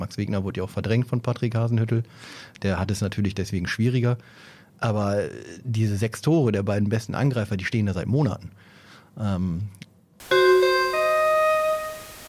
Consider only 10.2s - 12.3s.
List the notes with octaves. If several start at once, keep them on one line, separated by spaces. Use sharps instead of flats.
F#4 C5
C5
D#5